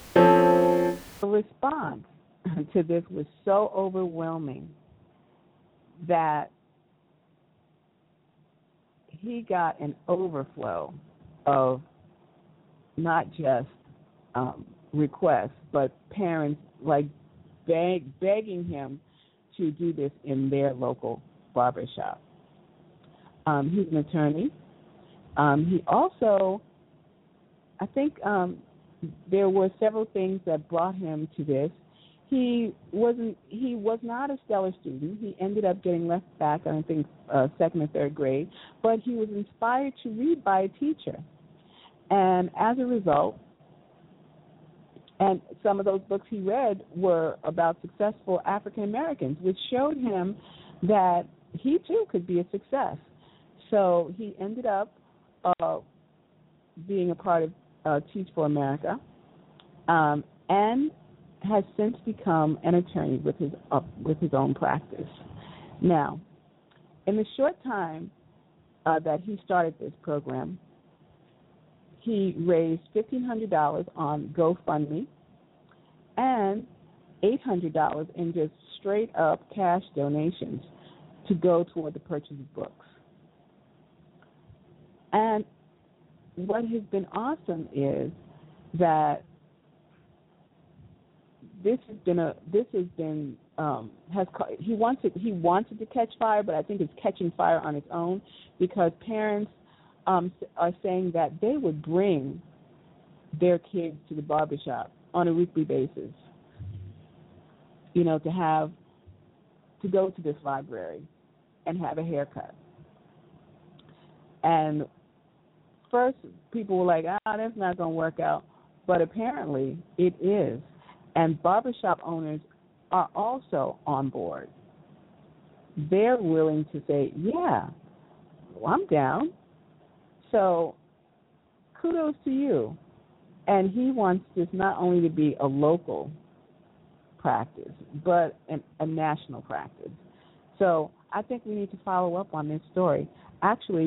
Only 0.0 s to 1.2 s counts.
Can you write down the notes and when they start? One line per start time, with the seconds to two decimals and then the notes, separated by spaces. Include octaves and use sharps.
0.16 F3 C4 C#4 A4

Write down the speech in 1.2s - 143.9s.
response to this was so overwhelming that he got an overflow of not just um, requests, but parents like beg, begging him to do this in their local barbershop. Um, he's an attorney. Um, he also, I think, um, there were several things that brought him to this he wasn't he was not a stellar student. He ended up getting left back, I think, uh, second or third grade. But he was inspired to read by a teacher, and as a result, and some of those books he read were about successful African Americans, which showed him that he too could be a success. So he ended up uh, being a part of uh, Teach for America, um, and has since become an attorney with his uh, with his own practice. Now, in the short time uh, that he started this program, he raised fifteen hundred dollars on GoFundMe and eight hundred dollars in just straight up cash donations to go toward the purchase of books. And what has been awesome is that this has been a this has been um has he wanted he wanted to catch fire but i think it's catching fire on its own because parents um are saying that they would bring their kids to the barbershop on a weekly basis you know to have to go to this library and have a haircut. And first people were like ah that's not going to work out. But apparently it is and barbershop owners are also on board. They're willing to say, yeah, well, I'm down. So kudos to you. And he wants this not only to be a local practice, but an, a national practice. So I think we need to follow up on this story. Actually,